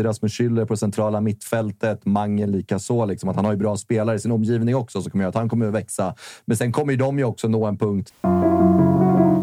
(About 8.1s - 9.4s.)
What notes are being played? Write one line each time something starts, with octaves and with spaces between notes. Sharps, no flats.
F#2 F4
F#3 E4
F4
F#2 E4
C#3 E4
F#2 F#4
F4
F#3 E4
D#4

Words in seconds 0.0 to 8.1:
i Rasmus Schüller på centrala mittfältet. Mangen lika så liksom Att han har ju bra spelare i sin omgivning också, så kommer göra att han kommer att växa. Men sen kommer ju de ju också nå en punkt.